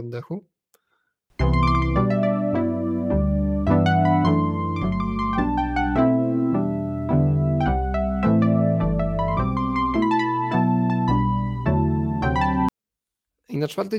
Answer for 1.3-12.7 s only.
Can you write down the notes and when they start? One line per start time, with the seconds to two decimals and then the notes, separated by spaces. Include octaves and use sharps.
1.39 C2 C3 E3 B3 C6
1.53 C6
1.63 D6
1.67 C6
1.75 D6
1.82 C6
1.96 B2 G3 D4 D5
2.10 E5
2.23 D5
2.52 G2 F#3 B3 E4
3.10 D2 D3 G3 D4
3.67 G2 E3 B3 D4 E5
3.86 F#5
4.05 B5
4.23 F#2 E3 A3 D4 C6
4.76 D6
4.81 G1 G2 F#3 A3 C6
4.92 C6
5.00 D6
5.19 C6
5.33 G5
5.38 B1 B2 G3 D4 A5
5.57 G5
5.76 F#5
5.95 B2 A3 C4 E4 E5
6.52 E2 B2 G3 D4
7.09 E2 D3 G3 B3 E4
7.60 G5
7.66 C2 C3 G3 F#5
7.94 E5
8.23 A2 E3 A3 C4 E5
8.42 D5
8.80 G1 G2 E3 A3 D5
8.99 E5
9.19 B5
9.28 C6
9.37 B1 B2 G3 C4 D6
9.57 C6
9.76 C6
9.94 B2 A3 E4 C6
10.02 B5
10.11 A5
10.19 B5
10.51 B2 F#3 B3 E4 A5
10.90 A5
11.08 B1 B2 G3 D4 B5
11.66 E2 D3 F#3 A3 E4 A5
12.22 D2 C3 F#3 C4 G5
12.36 B5
12.41 A5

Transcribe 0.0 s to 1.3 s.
oddechu.